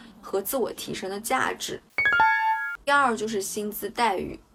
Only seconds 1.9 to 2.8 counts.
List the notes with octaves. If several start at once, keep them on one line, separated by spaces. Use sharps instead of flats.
C#7
G#6
F6
A5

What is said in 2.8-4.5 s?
第二就是薪资待遇，